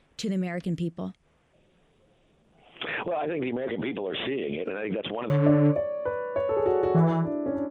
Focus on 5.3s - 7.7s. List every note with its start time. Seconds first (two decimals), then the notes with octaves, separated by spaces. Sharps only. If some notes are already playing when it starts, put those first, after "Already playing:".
Already playing: D3 C#5
5.46 D5
5.76 D5
6.05 B4
6.36 C#5
6.49 A4
6.57 G#4
6.66 F#4
6.83 F#4
6.94 E3 E4
7.25 D4
7.46 C#4
7.55 D4